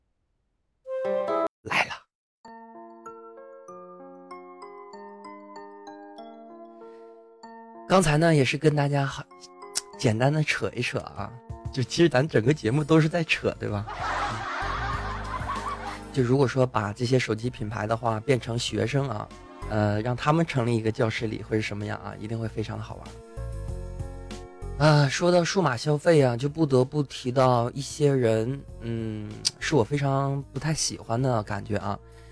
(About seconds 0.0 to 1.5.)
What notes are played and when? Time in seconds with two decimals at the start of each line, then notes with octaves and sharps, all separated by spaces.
0.87 C5
1.05 G3
1.28 E4 G#4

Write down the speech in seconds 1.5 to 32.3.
来了。刚才呢，也是跟大家很简单的扯一扯啊，就其实咱整个节目都是在扯，对吧？就如果说把这些手机品牌的话变成学生啊，呃，让他们成立一个教室里会是什么样啊？一定会非常的好玩。啊，说到数码消费啊，就不得不提到一些人，嗯，是我非常不太喜欢的感觉啊，